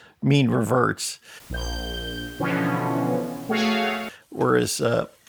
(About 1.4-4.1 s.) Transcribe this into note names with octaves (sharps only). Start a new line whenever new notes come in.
A#1 G6
B2 D3 E3 F3 B3 C#4
A3 F#4 G#4 C#5 F5